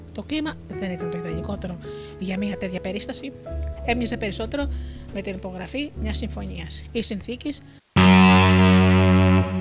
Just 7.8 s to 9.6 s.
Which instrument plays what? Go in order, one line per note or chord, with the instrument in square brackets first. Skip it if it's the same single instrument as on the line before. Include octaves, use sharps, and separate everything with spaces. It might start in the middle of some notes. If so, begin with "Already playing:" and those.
[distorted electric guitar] F#2